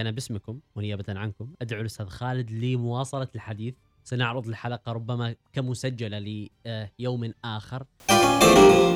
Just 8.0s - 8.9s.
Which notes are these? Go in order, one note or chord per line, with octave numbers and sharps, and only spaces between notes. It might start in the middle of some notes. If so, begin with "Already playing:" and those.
F4 B4 D5 G5
C#4
E2 F3 A3 C5 D5 D6
G3 A#3 D4
F3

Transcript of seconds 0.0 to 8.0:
أنا باسمكم ونيابة عنكم أدعو الأستاذ خالد لمواصلة الحديث. سنعرض الحلقة ربما كمسجلة ليوم آخر.